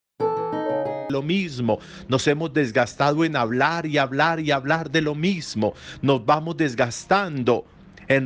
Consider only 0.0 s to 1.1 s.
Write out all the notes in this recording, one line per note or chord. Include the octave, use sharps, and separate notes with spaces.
E3 A4
E3
D#4
C#3
D#4 G#4